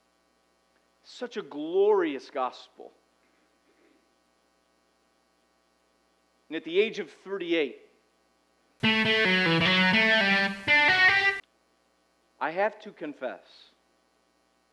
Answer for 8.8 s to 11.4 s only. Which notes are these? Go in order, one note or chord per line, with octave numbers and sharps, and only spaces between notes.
A3
A3
F#3
E3
E3
F#3
A3
G3
D4
F#4
G4